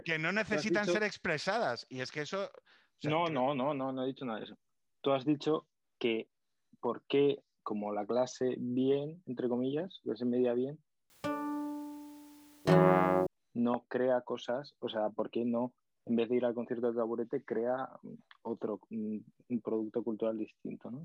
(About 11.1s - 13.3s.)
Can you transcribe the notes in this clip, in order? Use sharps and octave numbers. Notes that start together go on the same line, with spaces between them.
D4
F#2 E3 F#3 F#4